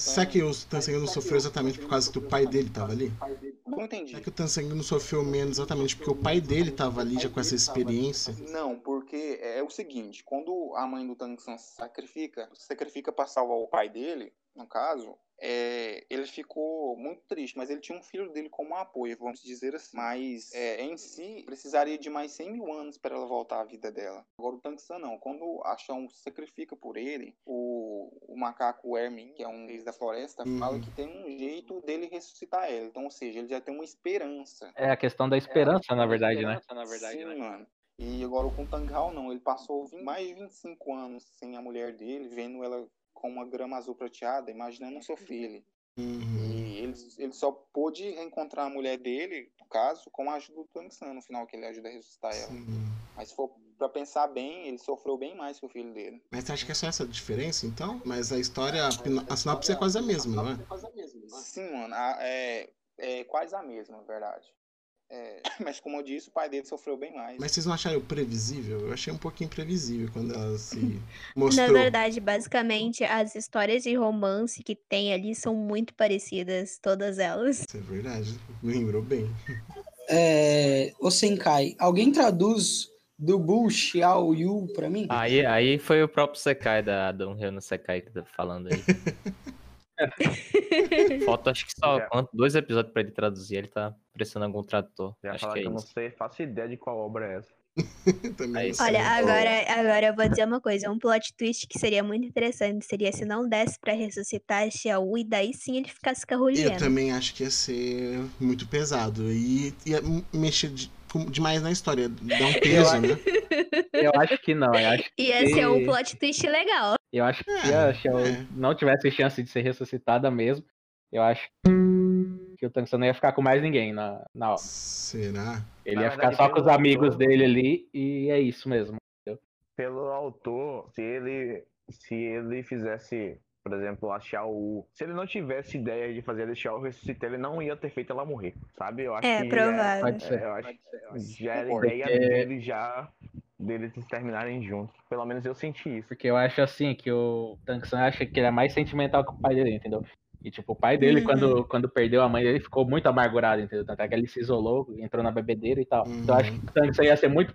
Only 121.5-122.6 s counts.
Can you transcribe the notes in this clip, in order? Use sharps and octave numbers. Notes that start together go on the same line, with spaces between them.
F#3